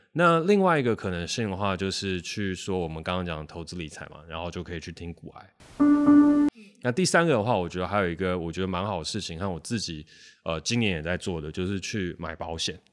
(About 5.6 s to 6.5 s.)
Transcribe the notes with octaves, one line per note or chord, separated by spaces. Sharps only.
D4
D4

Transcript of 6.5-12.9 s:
嗯、那第三个的话，我觉得还有一个我觉得蛮好的事情，和我自己呃今年也在做的，就是去买保险。